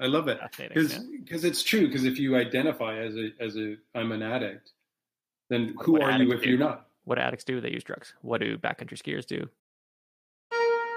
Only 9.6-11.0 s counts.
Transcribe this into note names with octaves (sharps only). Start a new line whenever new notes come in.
A#4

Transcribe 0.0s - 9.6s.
I love it because because yeah. it's true. Because if you identify as a as a I'm an addict, then who what are you if do? you're not? What addicts do? They use drugs. What do backcountry skiers do?